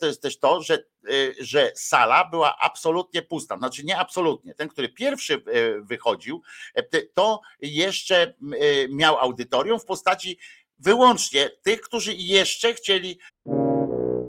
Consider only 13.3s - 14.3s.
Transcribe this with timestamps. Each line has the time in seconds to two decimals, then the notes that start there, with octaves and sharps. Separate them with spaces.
13.48 D#2 A#2 C#3
13.87 B1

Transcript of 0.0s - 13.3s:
to jest też to, że że sala była absolutnie pusta. Znaczy nie absolutnie. Ten, który pierwszy e, wychodził, e, to jeszcze e, miał audytorium w postaci wyłącznie tych, którzy jeszcze chcieli